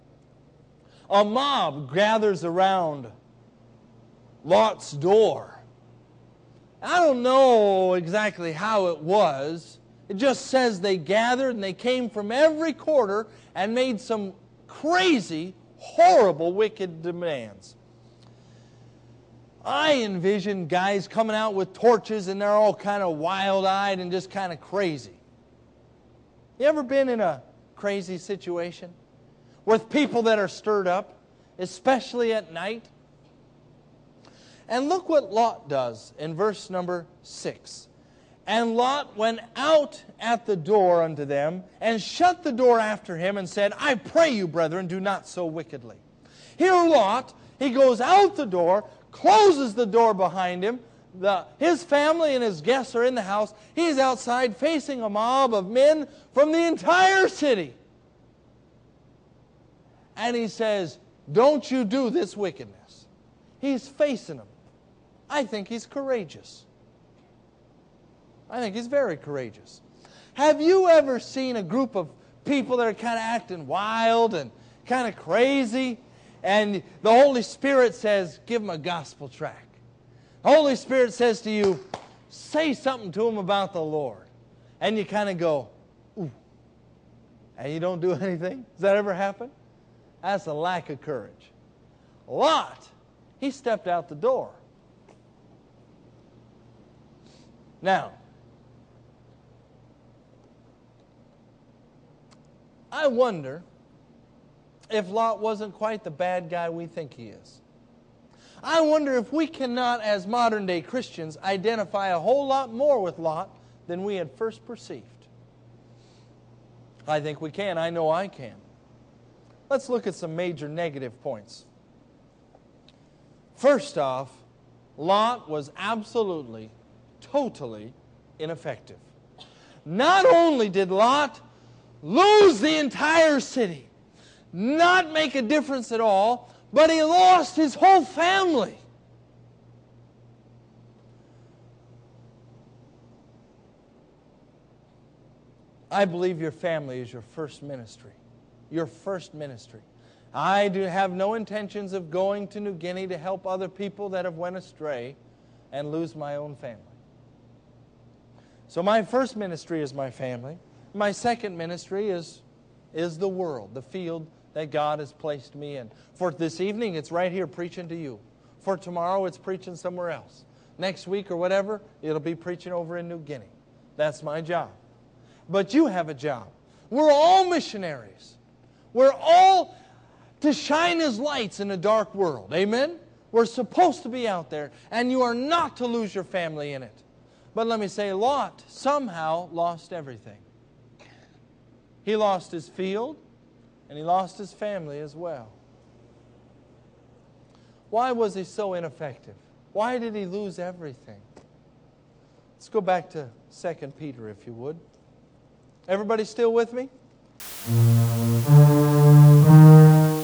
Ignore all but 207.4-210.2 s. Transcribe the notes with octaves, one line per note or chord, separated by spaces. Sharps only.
A#2
D3
D#3